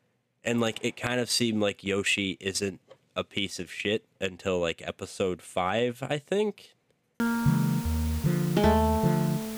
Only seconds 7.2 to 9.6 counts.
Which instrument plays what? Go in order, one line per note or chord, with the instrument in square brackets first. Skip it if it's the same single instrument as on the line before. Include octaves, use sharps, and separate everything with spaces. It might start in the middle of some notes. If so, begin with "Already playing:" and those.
Already playing: [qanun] A#3
[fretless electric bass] C#3 E3 G#3
D#2
D3 F3
[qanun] G#3
[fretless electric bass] D#2 [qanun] A3
[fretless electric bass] D3 F3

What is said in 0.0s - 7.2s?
and like it kind of seemed like Yoshi isn't a piece of shit until like episode five, I think.